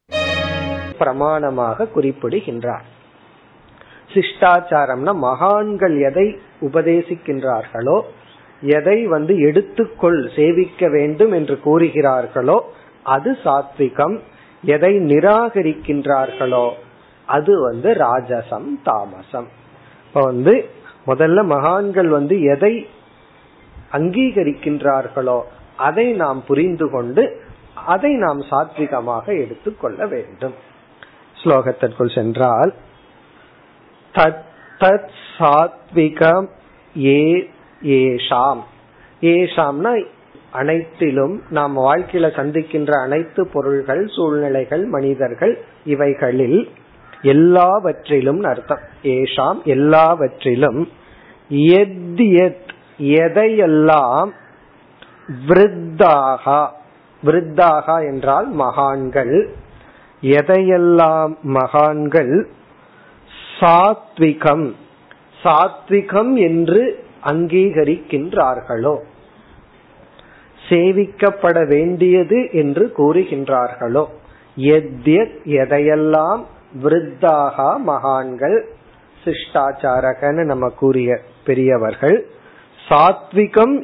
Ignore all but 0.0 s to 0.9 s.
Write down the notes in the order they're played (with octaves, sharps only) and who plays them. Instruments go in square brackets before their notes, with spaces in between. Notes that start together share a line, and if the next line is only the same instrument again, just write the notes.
[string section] F2 D#3 C#4 D#5